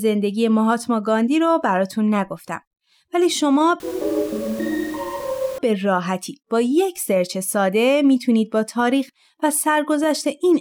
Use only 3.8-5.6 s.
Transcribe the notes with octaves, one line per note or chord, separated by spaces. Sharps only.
E4 F#4 B4
D#4 G#4 C#5 D5
A3 C#5
D#4 F4 A#6
C#5 A#5 C6
C5 C#5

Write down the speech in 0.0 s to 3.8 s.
زندگی مهاتما گاندی رو براتون نگفتم. ولی شما